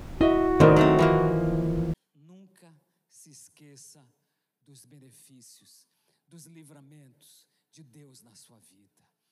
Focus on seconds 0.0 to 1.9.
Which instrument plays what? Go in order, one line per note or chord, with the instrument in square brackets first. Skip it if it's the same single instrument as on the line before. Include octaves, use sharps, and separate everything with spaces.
[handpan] E4 [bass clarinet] F#4 [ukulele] D#5 E5
[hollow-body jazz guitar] C2 A2 D3 [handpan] D#3 D#5 [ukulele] D#4 A#4 C5
[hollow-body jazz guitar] F#3 A3 C4
[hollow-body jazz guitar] E3 F3 A#3 [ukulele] E5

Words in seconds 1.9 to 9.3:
nunca se esqueça dos benefícios, dos livramentos de Deus na sua vida.